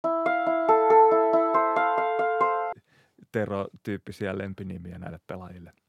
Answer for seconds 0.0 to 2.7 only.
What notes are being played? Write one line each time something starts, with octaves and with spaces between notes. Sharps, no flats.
E4
F5
E4
A4
A4
E4
E4
C5
F5
F5
F5
C5